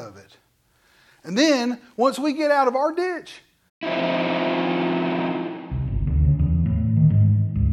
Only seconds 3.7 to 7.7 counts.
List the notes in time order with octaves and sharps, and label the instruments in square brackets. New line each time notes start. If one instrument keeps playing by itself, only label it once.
[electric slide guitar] F3 C4 D#4 E4
[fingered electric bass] C2
G1
D2
C#3
E2
A2
D#3
G#2
C#2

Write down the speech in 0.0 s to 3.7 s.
of it. And then, once we get out of our ditch,